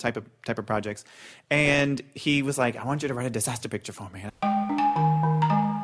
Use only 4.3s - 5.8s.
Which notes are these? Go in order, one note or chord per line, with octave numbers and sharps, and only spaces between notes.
G#3 G5
D4
G#5
D#3 G#5
D#3
A#5
G#3 G#5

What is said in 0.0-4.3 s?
type of type of projects. And he was like, "I want you to write a disaster picture for me." And